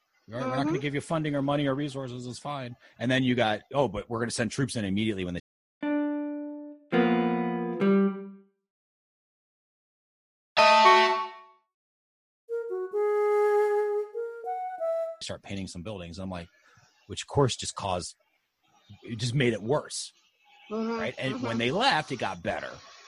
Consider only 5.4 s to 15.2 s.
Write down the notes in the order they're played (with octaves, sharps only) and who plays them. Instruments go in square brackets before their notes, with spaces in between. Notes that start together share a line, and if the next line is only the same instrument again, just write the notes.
[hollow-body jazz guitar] D4
F3 A#3 B3
G3
[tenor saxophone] D#5 [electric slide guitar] E5 A5
[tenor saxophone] F#4
[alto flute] A#4
F#4
G#4
A#4
F#5
E5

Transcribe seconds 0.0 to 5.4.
All right, We're not going to Mhm. give you funding or money or resources. It's fine. And then you got, oh, but we're going to send troops in immediately when they